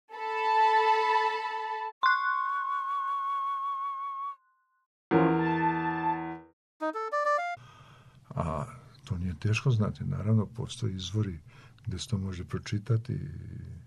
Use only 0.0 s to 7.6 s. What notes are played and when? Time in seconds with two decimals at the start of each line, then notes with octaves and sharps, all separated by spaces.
0.14 A4 A5 B5
2.03 C6 C#6 F#6
5.11 E2 F3 C#4 A#4
5.39 A5
6.81 D#4
6.94 A4
7.12 D5
7.25 D5
7.38 F5